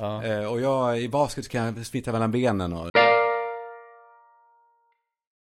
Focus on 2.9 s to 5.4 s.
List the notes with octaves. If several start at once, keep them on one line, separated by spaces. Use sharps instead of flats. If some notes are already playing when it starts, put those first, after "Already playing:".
A#4 D5 F5